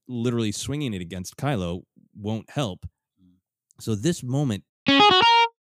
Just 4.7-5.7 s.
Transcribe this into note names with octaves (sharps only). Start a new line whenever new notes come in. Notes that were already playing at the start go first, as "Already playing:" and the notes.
C#4
G#4
F#4
A#4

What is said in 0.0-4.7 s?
literally swinging it against Kylo won't help. Mm. So this moment